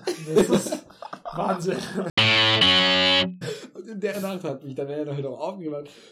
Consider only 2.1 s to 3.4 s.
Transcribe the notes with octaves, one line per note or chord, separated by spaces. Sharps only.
A2
F#3 C#4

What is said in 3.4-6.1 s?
Und in der Nacht hat mich dann er auch aufgewacht.